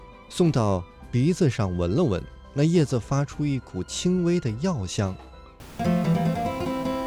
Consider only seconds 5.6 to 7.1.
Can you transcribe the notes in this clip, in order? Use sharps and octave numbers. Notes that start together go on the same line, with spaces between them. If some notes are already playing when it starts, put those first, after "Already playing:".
A#3
F3 A3
E3 G3
G3 A#3
A3 C4
A#3 D4
C4 E4
F4
C4 E4
C4 E4